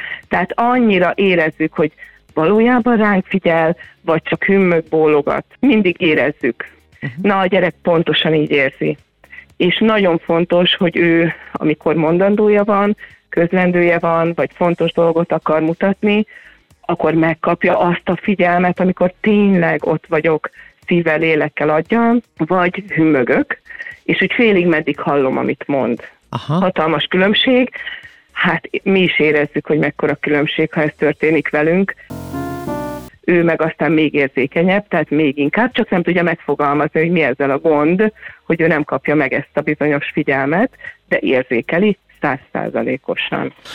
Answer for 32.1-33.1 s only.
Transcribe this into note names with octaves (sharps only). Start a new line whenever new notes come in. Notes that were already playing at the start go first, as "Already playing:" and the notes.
Already playing: F1
C#3 F4
B1 D4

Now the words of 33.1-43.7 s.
ő meg aztán még érzékenyebb, tehát még inkább, csak nem tudja megfogalmazni, hogy mi ezzel a gond, hogy ő nem kapja meg ezt a bizonyos figyelmet, de érzékeli, százszázalékosan.